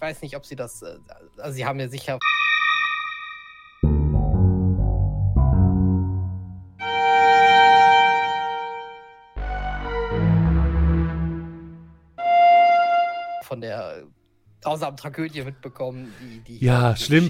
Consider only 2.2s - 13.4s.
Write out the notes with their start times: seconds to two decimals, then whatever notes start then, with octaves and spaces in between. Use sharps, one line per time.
2.21 D6 D#6 A#6
3.83 D2
4.14 G1
4.34 F#2
4.78 G1
5.36 C2
5.53 F#2
6.84 A#4 G5
9.36 G1 F#5
9.77 A#4 B5
10.11 G#2 E3
10.45 C#2
10.76 D2
12.22 F5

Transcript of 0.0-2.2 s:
weiß nicht, ob Sie das, also Sie haben ja sicher